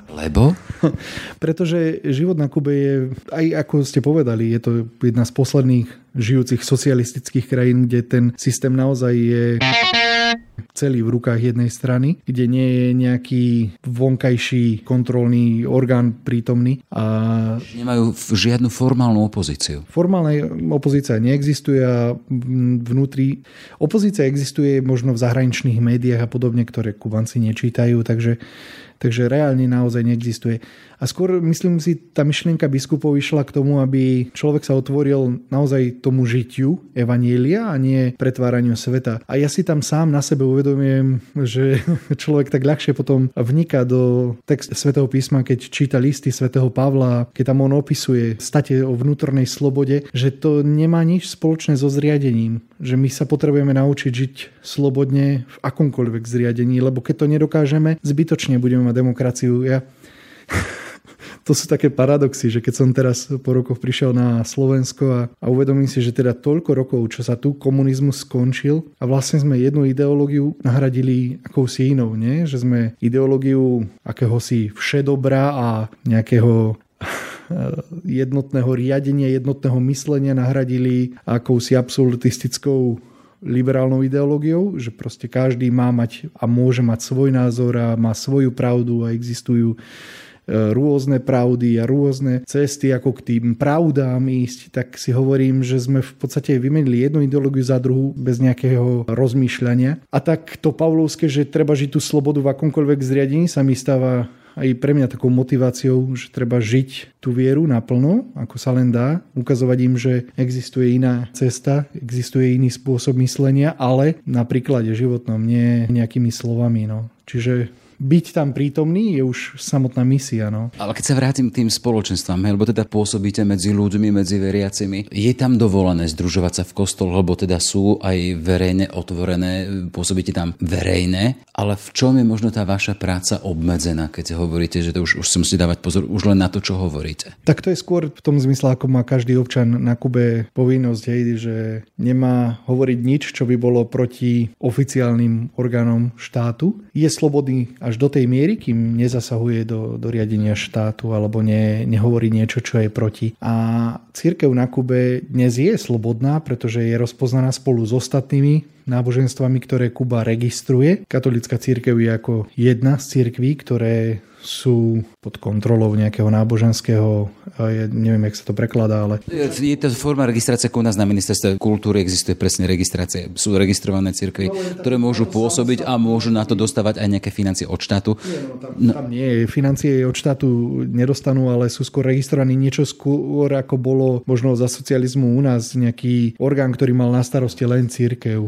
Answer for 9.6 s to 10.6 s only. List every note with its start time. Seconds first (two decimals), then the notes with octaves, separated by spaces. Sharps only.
9.61 C3
9.72 A#3
9.83 F#4
9.94 A#3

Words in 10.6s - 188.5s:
celý v rukách jednej strany, kde nie je nejaký vonkajší kontrolný orgán prítomný. A... Nemajú žiadnu formálnu opozíciu. Formálna opozícia neexistuje a vnútri... Opozícia existuje možno v zahraničných médiách a podobne, ktoré Kubanci nečítajú, takže Takže reálne naozaj neexistuje. A skôr, myslím si, tá myšlienka biskupov išla k tomu, aby človek sa otvoril naozaj tomu žitiu Evanielia a nie pretváraniu sveta. A ja si tam sám na sebe uvedomujem, že človek tak ľahšie potom vniká do text svätého písma, keď číta listy svätého Pavla, keď tam on opisuje state o vnútornej slobode, že to nemá nič spoločné so zriadením. Že my sa potrebujeme naučiť žiť slobodne v akomkoľvek zriadení, lebo keď to nedokážeme, zbytočne budeme mať demokraciu. Ja to sú také paradoxy, že keď som teraz po rokoch prišiel na Slovensko a, a uvedomím si, že teda toľko rokov, čo sa tu komunizmus skončil a vlastne sme jednu ideológiu nahradili akousi inou, nie? že sme ideológiu akéhosi všedobra a nejakého jednotného riadenia, jednotného myslenia nahradili akousi absolutistickou liberálnou ideológiou, že proste každý má mať a môže mať svoj názor a má svoju pravdu a existujú rôzne pravdy a rôzne cesty, ako k tým pravdám ísť, tak si hovorím, že sme v podstate vymenili jednu ideológiu za druhú bez nejakého rozmýšľania. A tak to Pavlovské, že treba žiť tú slobodu v akomkoľvek zriadení, sa mi stáva aj pre mňa takou motiváciou, že treba žiť tú vieru naplno, ako sa len dá, ukazovať im, že existuje iná cesta, existuje iný spôsob myslenia, ale na príklade životnom, nie nejakými slovami. No. Čiže byť tam prítomný je už samotná misia. No. Ale keď sa vrátim k tým spoločenstvám, lebo teda pôsobíte medzi ľuďmi, medzi veriacimi, je tam dovolené združovať sa v kostol, lebo teda sú aj verejne otvorené, pôsobíte tam verejné, ale v čom je možno tá vaša práca obmedzená, keď hovoríte, že to už, už si musíte dávať pozor už len na to, čo hovoríte? Tak to je skôr v tom zmysle, ako má každý občan na Kube povinnosť, hej, že nemá hovoriť nič, čo by bolo proti oficiálnym orgánom štátu. Je slobodný až do tej miery, kým nezasahuje do, do riadenia štátu alebo ne, nehovorí niečo, čo je proti. A církev na Kube dnes je slobodná, pretože je rozpoznaná spolu s ostatnými náboženstvami, ktoré Kuba registruje. Katolická církev je ako jedna z církví, ktoré sú pod kontrolou nejakého náboženského, ja neviem, jak sa to prekladá, ale... Je to forma registrácie, ako u nás na ministerstve kultúry existuje presne registrácie. Sú registrované cirkvy, ktoré môžu pôsobiť a môžu na to dostávať aj nejaké financie od štátu. Nie, no, tam, no. tam nie, financie od štátu nedostanú, ale sú skôr registrovaní niečo skôr, ako bolo možno za socializmu u nás nejaký orgán, ktorý mal na starosti len církev,